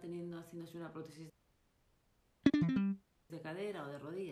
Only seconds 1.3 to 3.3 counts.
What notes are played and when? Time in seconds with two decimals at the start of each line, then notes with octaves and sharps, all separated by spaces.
2.46 C#4
2.54 D4
2.61 E3
2.69 C4
2.76 G3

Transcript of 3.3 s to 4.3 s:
de cadera o de rodilla,